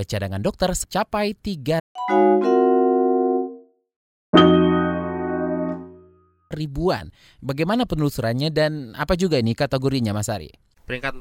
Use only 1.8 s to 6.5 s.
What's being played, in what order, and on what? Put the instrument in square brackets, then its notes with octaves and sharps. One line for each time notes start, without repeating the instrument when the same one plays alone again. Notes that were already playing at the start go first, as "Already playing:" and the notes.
[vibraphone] F#5 B5
G#3 D#4 F#4 C#5 F5 G#5
C4 F4 F#4 A#4 E5 F#5
[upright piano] F2 D#4 F#4 D#6 G7